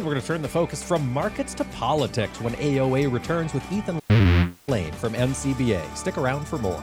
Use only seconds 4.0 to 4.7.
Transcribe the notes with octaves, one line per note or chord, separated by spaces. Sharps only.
G#2
A#2
G2
F2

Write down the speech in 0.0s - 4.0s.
We're going to turn the focus from markets to politics when AOA returns with Ethan